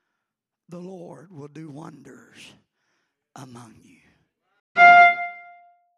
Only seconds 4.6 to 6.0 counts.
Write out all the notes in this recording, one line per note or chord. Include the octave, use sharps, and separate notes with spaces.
F5